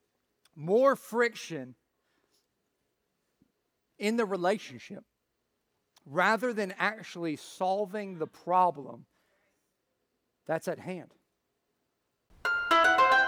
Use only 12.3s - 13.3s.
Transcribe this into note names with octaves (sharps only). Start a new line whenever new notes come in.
F6
E4
F#5
C5
G5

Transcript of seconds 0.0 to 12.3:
more friction in the relationship rather than actually solving the problem that's at hand.